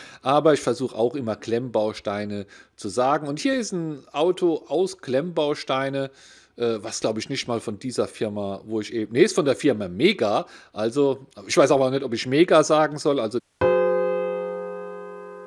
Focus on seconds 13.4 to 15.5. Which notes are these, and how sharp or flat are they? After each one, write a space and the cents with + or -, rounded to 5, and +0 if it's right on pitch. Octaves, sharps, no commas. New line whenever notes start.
F#3 -20 G#4 -15 C5 -35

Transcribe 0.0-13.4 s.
aber ich versuche auch immer Klemmbausteine zu sagen. Und hier ist ein Auto aus Klemmbausteine äh, was glaube ich nicht mal von dieser Firma, wo ich eben, nee, ist von der Firma Mega, also ich weiß aber nicht, ob ich Mega sagen soll, also